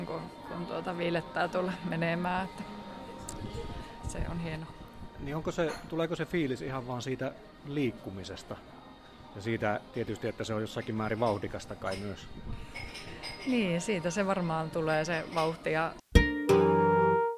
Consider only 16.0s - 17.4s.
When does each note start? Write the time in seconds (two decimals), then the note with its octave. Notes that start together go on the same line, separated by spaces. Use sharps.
16.15 D4 A#4
16.49 F#2 E3 G4 A#4